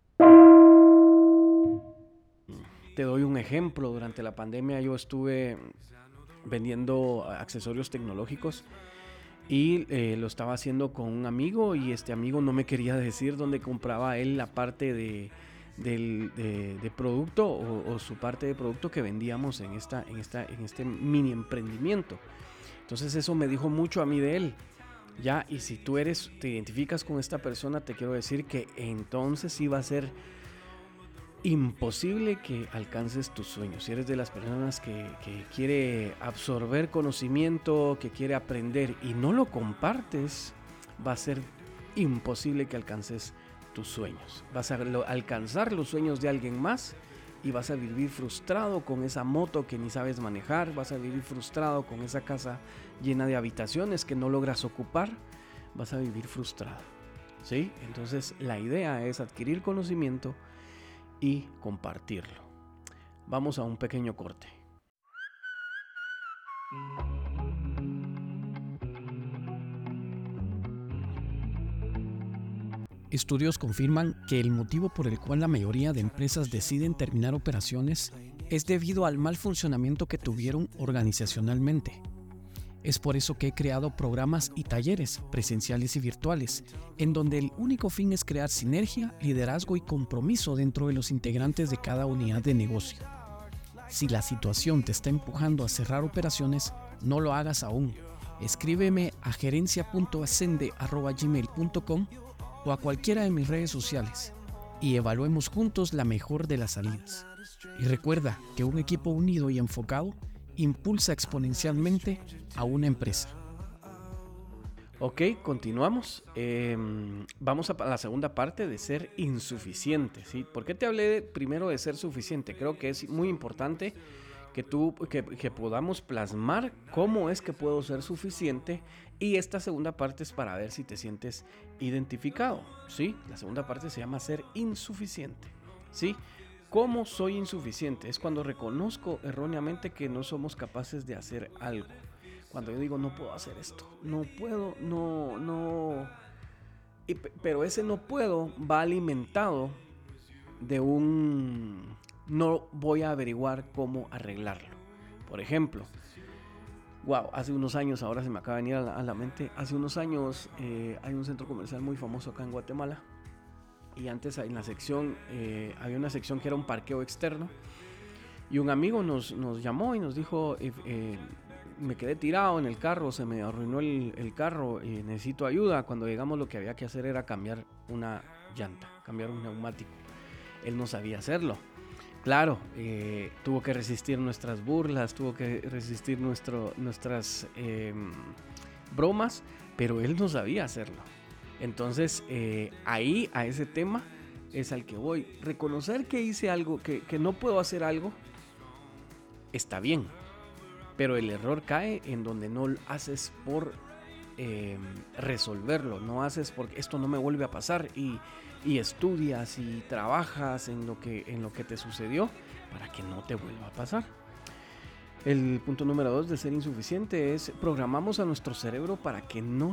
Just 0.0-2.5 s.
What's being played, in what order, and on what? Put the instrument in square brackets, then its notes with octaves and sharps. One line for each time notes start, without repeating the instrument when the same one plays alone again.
[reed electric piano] E4 D#5 F5 C6